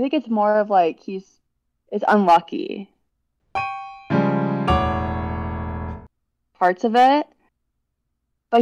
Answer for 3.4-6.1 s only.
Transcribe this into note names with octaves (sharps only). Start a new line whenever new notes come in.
G5 C#6 D#7
C#3 F3 G3 G#3
E1 A2 C#5 F#5 D6 F7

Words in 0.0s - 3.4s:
think it's more of like he's is unlucky